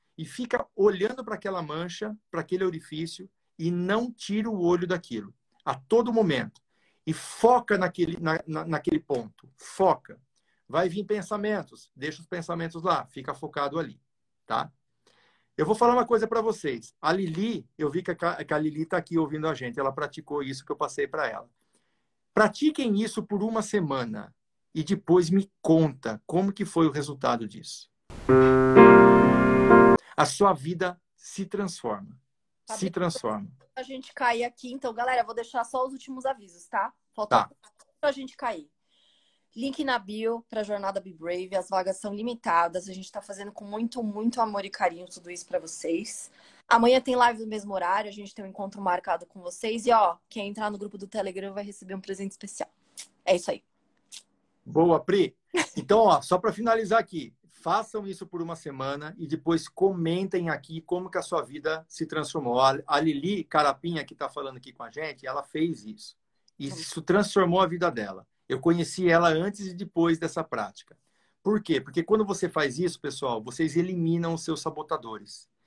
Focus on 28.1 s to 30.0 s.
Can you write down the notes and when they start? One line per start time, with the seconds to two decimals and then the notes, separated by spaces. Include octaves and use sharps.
28.29 C3
28.76 G3 A#3 F4
29.23 C3
29.69 G3 A#3 F4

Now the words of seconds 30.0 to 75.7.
A sua vida se transforma. Tá se transforma. A gente cair aqui, então, galera, vou deixar só os últimos avisos, tá? Falta tá. para a gente cair. Link na bio para a jornada Be Brave. As vagas são limitadas. A gente está fazendo com muito, muito amor e carinho tudo isso para vocês. Amanhã tem live no mesmo horário. A gente tem um encontro marcado com vocês. E ó, quem entrar no grupo do Telegram vai receber um presente especial. É isso aí. Boa, Pri. Então, ó, só para finalizar aqui, façam isso por uma semana e depois comentem aqui como que a sua vida se transformou. A Lili Carapinha, que está falando aqui com a gente, ela fez isso. E isso transformou a vida dela. Eu conheci ela antes e depois dessa prática. Por quê? Porque quando você faz isso, pessoal, vocês eliminam os seus sabotadores.